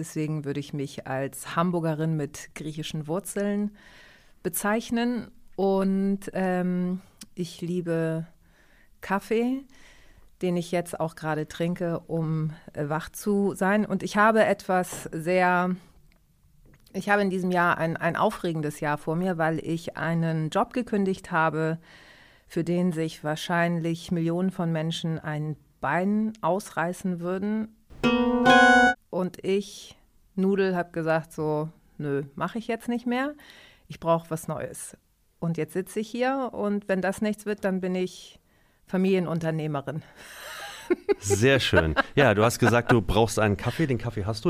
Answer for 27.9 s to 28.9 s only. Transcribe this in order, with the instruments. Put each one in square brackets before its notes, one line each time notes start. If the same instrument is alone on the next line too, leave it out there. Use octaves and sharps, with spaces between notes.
[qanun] A#3 [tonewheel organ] B3
[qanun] C4 G#5 [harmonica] F#5